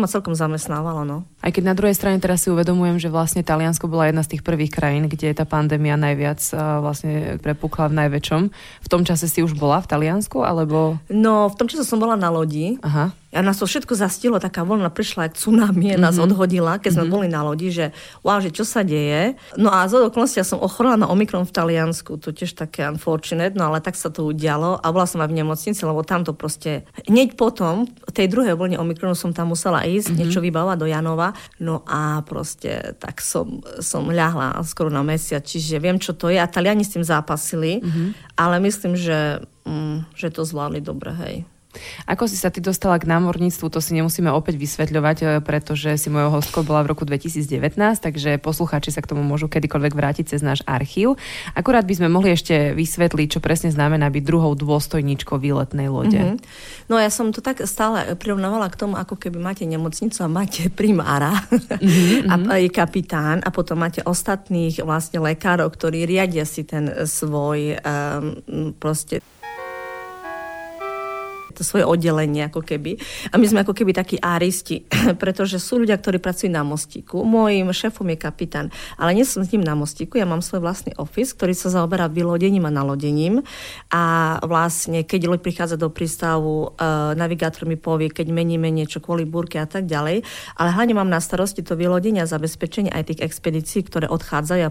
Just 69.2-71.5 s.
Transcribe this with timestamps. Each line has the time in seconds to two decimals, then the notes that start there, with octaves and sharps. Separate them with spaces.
69.43 A#4 G#5
69.57 F#4 C5
70.24 E4 G#5
70.80 G4 E5 D6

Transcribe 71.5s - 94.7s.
to svoje oddelenie ako keby. A my sme ako keby takí áristi, pretože sú ľudia, ktorí pracujú na mostíku. Môjim šéfom je kapitán, ale nie som s ním na mostíku, ja mám svoj vlastný office, ktorý sa zaoberá vylodením a nalodením. A vlastne, keď loď prichádza do prístavu, uh, navigátor mi povie, keď meníme niečo kvôli búrke a tak ďalej. Ale hlavne mám na starosti to vylodenie a zabezpečenie aj tých expedícií, ktoré odchádzajú a